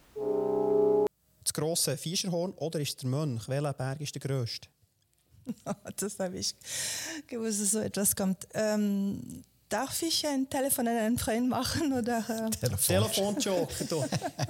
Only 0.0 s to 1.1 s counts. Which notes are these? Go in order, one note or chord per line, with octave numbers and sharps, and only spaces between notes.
C3 G3 D4 G#4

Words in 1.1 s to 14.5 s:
das grosse Fischerhorn oder ist es der Mönch? Welcher Berg ist der grösste? Das habe ich gewusst, dass so etwas kommt. Ähm, darf ich ein Telefon an einen Freund machen? Oder, äh? Telefon. Telefonjoker, du.